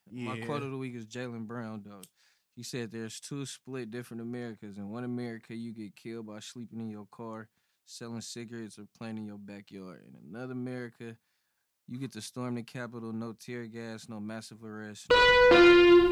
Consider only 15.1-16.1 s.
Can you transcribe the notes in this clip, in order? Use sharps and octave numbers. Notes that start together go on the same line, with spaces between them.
B4
F4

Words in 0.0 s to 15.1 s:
My quote of the week is Jaylen Brown, though. He said there's two split different Americas. In one America, you get killed by sleeping in your car, selling cigarettes, or playing in your backyard. In another America, you get to storm the Capitol, no tear gas, no massive arrest,